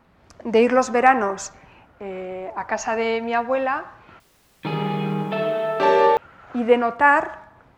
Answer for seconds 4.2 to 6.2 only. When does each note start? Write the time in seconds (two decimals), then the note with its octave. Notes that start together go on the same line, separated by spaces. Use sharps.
4.65 D#3 G3 G#4
5.32 A4 E5
5.80 D4 G4 A#4 C#5 A5